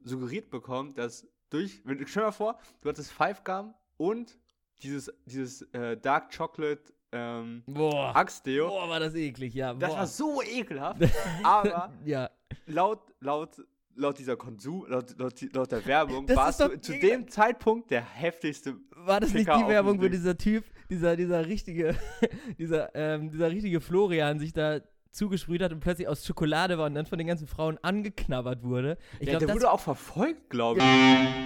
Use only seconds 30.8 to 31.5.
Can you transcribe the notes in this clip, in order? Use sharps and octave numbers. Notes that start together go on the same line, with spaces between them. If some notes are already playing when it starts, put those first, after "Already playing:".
Already playing: C3